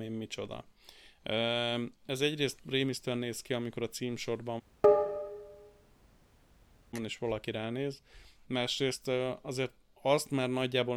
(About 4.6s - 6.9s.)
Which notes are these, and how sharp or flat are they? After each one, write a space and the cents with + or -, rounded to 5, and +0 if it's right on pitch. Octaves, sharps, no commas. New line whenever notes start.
G#4 +0 D5 +30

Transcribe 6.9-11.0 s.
van, és valaki ránéz, másrészt azért azt már nagyjából